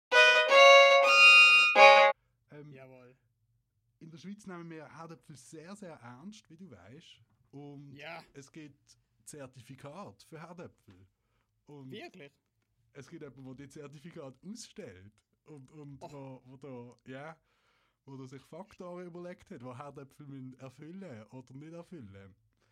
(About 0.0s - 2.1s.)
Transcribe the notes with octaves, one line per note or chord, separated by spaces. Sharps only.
B4 D#5
C#5 F5
D#6 F6
G#3 C#5